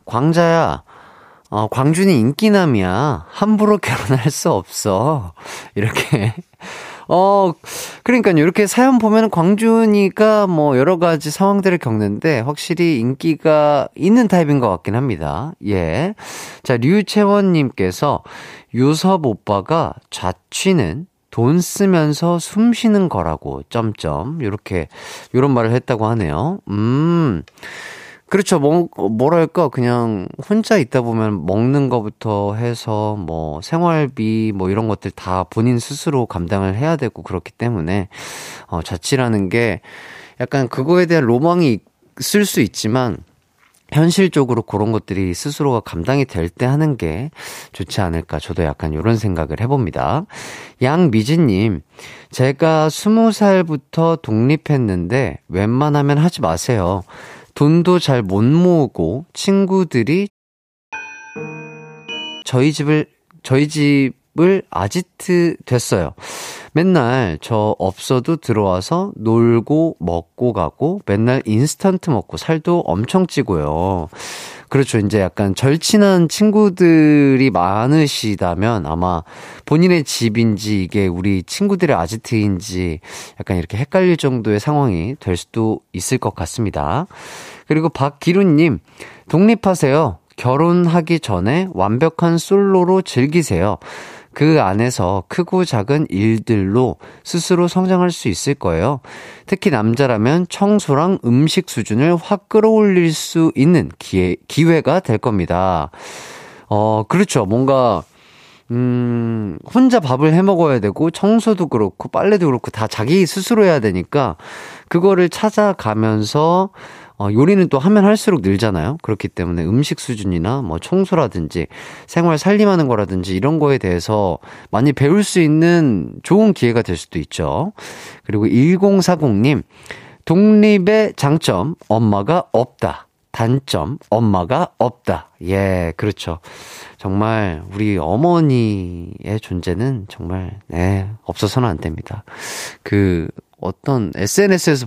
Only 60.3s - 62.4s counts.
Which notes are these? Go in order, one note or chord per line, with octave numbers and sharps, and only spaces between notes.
A5 F#6 G6 D#7
D#3 A3 A#3
A#3 D#4 D#7 F#7